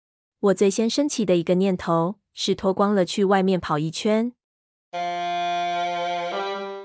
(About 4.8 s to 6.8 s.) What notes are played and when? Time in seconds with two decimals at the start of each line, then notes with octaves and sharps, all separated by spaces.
4.94 F3
6.32 G3
6.55 G3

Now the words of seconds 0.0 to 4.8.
我最先升起的一个念头是脱光了去外面跑一圈。